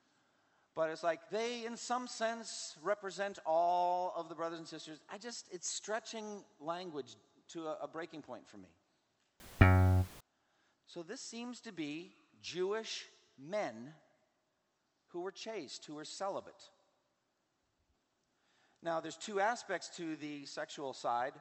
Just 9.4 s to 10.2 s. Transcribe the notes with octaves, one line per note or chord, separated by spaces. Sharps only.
F#2